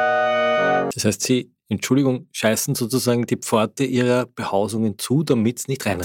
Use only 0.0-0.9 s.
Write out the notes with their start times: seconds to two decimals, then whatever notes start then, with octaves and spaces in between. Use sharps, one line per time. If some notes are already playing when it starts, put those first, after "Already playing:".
Already playing: A#2 A#3 D#5 F#5
0.56 C#3 F#3 A#3